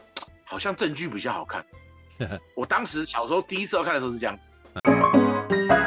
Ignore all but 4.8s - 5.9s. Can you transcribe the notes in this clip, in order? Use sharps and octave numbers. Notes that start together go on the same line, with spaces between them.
A#1 C#4 G#4 D#6 C#7
C6 C#6
G#2 G#3 B3 C#4
G3 A#6
C#2 E5 F5 D#6 F#6 G#6